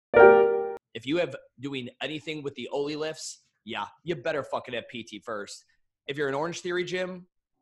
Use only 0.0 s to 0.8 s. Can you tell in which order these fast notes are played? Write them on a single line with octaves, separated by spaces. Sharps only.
D5 A#4 G5 G4